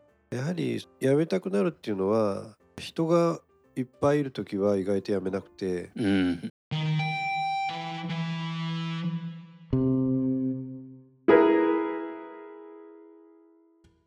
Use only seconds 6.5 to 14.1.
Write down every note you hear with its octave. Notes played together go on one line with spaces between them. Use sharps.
D#3
G5
E3
E3
C3
E4 G#4 A#4 B4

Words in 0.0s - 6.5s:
やはり辞めたくなるっていうのは人がいっぱいいる時は意外と辞めなくてうん。